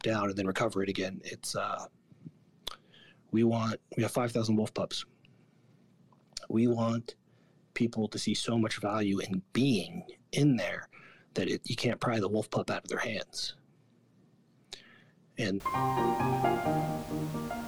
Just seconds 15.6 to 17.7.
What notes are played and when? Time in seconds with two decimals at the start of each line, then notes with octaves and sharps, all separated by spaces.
15.65 C6
15.74 C3 G5 A#5
15.97 F3 A#3 G5 A#5
16.20 C3 G#5
16.32 G5
16.43 F3 A#3 F5 G#5
16.65 D#3 D#5 G5
16.88 A#3
17.11 D#3
17.34 A#3
17.50 F5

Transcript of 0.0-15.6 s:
down and then recover it again. It's uh we want we have 5,000 wolf pups. We want people to see so much value in being in there that it, you can't pry the wolf pup out of their hands. And